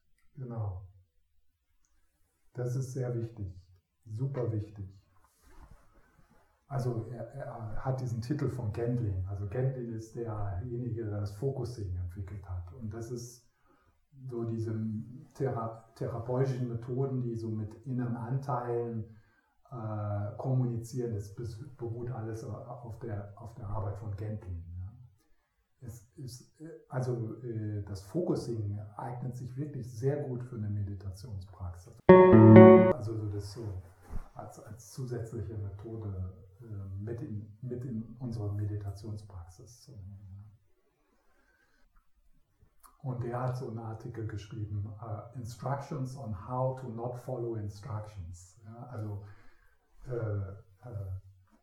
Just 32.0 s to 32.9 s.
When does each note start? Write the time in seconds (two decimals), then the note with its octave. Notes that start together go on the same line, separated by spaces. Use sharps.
32.09 F#3
32.33 A2
32.56 F#3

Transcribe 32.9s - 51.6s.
Also so das so als, als zusätzliche Methode äh, mit, in, mit in unsere Meditationspraxis zu nehmen. Und der hat so einen Artikel geschrieben, uh, Instructions on how to not follow instructions. Ja, also äh, äh,